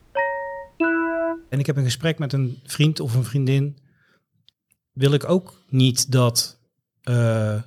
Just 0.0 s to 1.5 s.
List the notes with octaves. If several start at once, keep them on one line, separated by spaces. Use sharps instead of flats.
C#5 A#5 A#6
E4 F#6 E7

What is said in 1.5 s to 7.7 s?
en ik heb een gesprek met een vriend of een vriendin, wil ik ook niet dat uh,